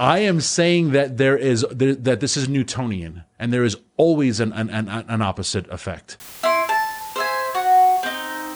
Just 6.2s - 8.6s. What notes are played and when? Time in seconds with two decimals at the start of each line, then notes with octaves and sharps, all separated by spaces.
6.43 E4 C6
6.69 A5
7.16 C5 E5 G#5
7.55 F#4
8.03 C4 D#4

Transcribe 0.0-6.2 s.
I am saying that there is there, that this is Newtonian, and there is always an an, an, an opposite effect.